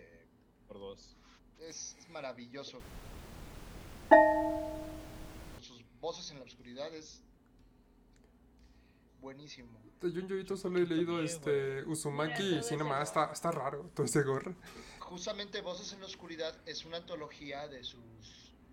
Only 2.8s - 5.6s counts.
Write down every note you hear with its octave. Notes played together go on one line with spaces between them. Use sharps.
D#4 D#5 E5 A5